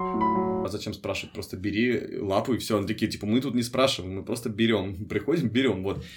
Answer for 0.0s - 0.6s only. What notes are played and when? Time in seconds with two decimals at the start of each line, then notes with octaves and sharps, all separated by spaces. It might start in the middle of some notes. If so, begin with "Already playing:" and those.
Already playing: F#3 C6
0.14 A2
0.21 B5
0.35 F#3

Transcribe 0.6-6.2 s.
а зачем спрашивать? Просто бери лапу и все. Они такие, типа, мы тут не спрашиваем, мы просто берем. Приходим, берем. Вот.